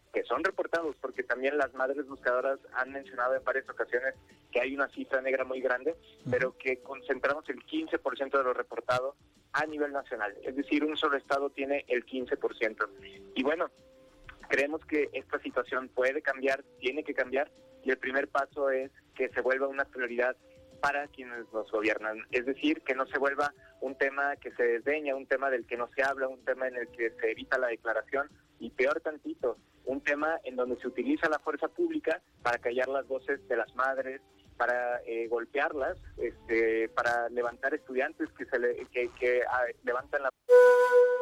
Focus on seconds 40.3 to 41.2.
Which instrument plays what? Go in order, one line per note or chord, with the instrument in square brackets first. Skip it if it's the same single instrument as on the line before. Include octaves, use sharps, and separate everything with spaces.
[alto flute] B4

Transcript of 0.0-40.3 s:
que son reportados, porque también las madres buscadoras han mencionado en varias ocasiones que hay una cifra negra muy grande, pero que concentramos el 15% de lo reportado a nivel nacional. Es decir, un solo estado tiene el 15%. Y bueno, creemos que esta situación puede cambiar, tiene que cambiar, y el primer paso es que se vuelva una prioridad para quienes nos gobiernan. Es decir, que no se vuelva un tema que se desdeña, un tema del que no se habla, un tema en el que se evita la declaración y peor tantito, un tema en donde se utiliza la fuerza pública para callar las voces de las madres, para eh, golpearlas, este, para levantar estudiantes que, se le, que, que ah, levantan la